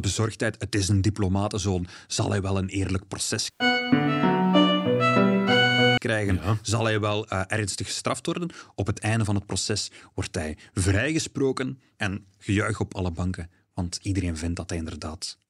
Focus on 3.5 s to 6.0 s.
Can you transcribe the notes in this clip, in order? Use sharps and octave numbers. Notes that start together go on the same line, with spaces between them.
B3 F#5
D3
E5
F#3
D4 D5
B2
E5
G3
B2 F#5
B2